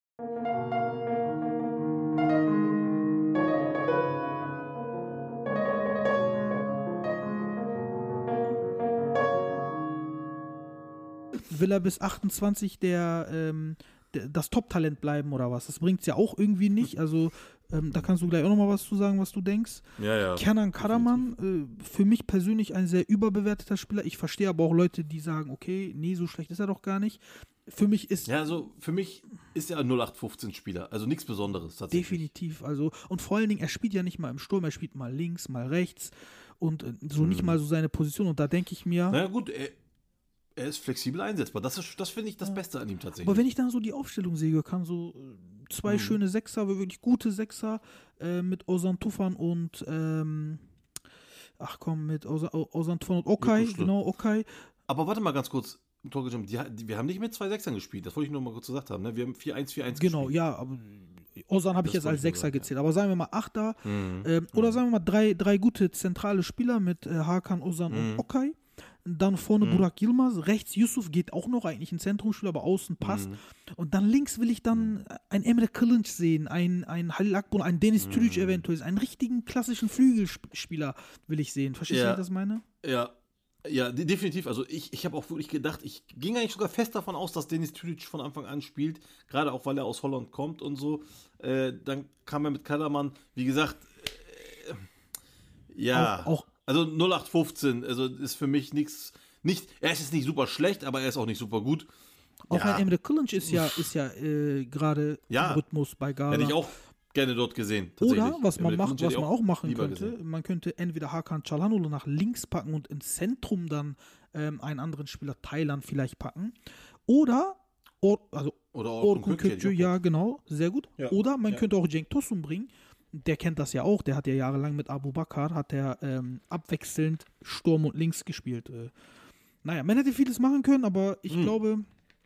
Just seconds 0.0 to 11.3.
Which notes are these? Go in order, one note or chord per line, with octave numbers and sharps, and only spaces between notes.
A#3
A#3
F5
B2
A#3 F5
A#3
A#3
D#3
A#3
A#3
D#3
D#3
D#3
F5
D#3 D#5
G#3
G#3
D#3
D#3
D#3
F3 C#5
D#5
C#3
D#5
C#3 C#5
F3 B4
C#3
C#3
C#3
C#3
A#3
F3
C#3
A#3
G#3 C#5
D#5
G#3 C#5
D#5
G#3 C#5
G#3 D#5
C#5
B2
G#3
C#3 C#5
C#3
F3
F3 D#5
G#3
F3
A#3
B2
B2
B2
A#3
A#3
F#3
A#3
C#3
A#3 C#5
F#3
C#3
D#3